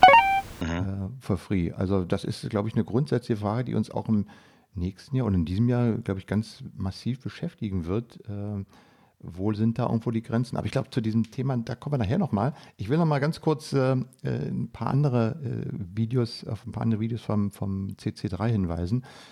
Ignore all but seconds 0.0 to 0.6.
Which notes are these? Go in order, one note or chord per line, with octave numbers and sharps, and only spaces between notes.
F#5
C#5
A#5
G5